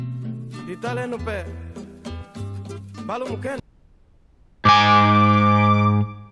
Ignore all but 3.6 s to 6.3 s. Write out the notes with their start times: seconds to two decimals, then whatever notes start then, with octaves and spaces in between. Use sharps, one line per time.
4.65 G#2 G#5 D6